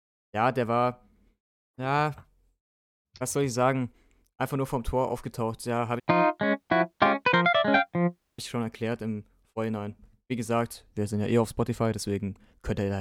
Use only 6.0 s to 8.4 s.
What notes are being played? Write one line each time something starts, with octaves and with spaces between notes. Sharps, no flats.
F3 D#4 F4
G#3 C#4
F3 E4 F#4
G#3 C#4 F4 G4
B4
F3 A#4 C5
F5
D5 E5
G#3 C#4
F5 G5
F3